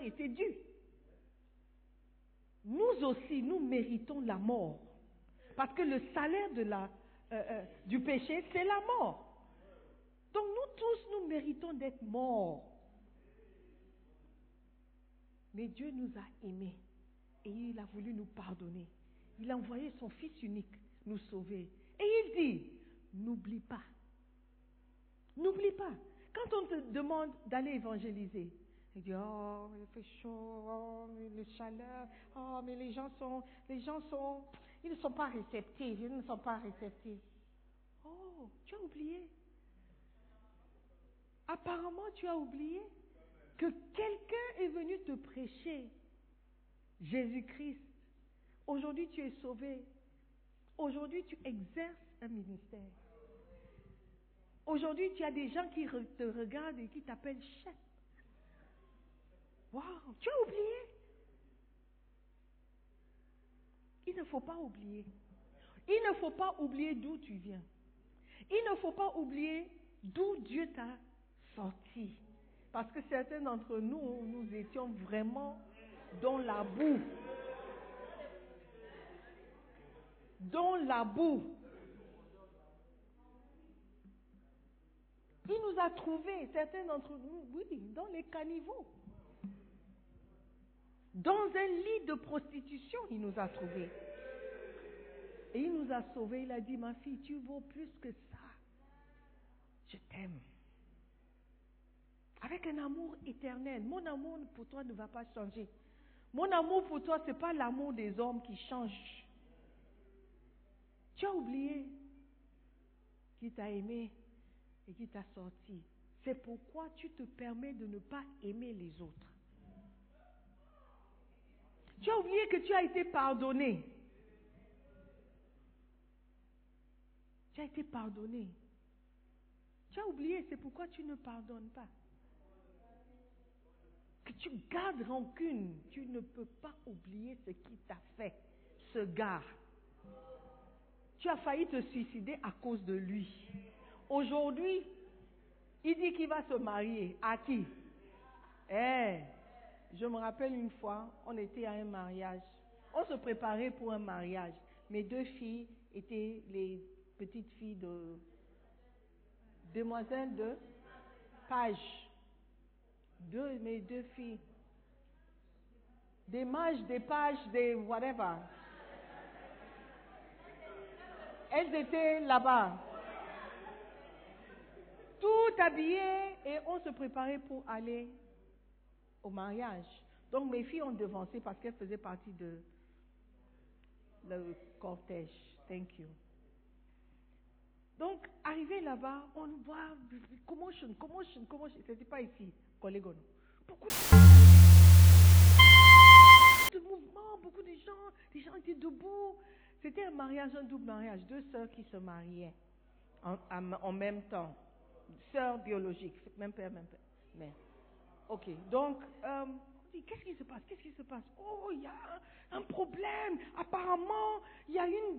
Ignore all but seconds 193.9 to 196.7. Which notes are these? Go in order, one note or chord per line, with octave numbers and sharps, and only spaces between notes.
F2
C6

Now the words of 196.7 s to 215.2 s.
de mouvements, beaucoup de gens, les gens étaient debout. C'était un mariage, un double mariage, deux sœurs qui se mariaient en, même temps. Sœurs biologiques, même père, même père. mère. Ok, donc, euh, qu'est-ce qui se passe? Qu'est-ce qui se passe? Oh, il y a un, problème. Apparemment, il y a une